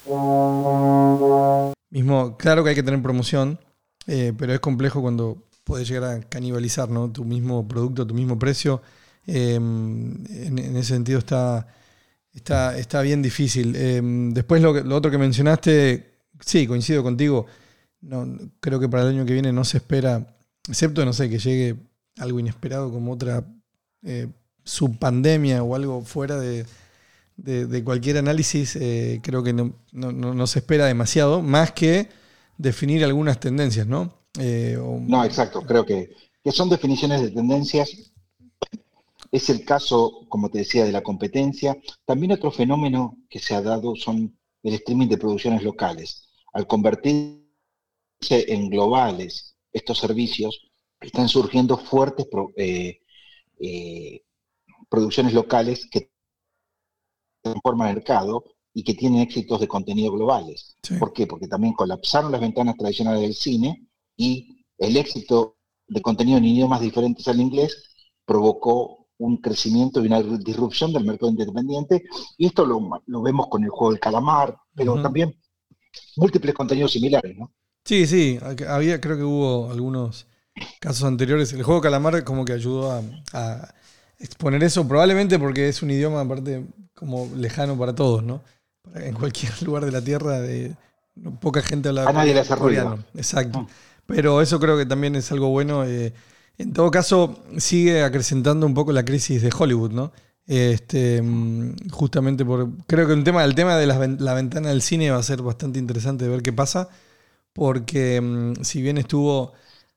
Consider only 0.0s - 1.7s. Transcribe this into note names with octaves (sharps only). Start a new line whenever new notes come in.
C#3
C#3
C#3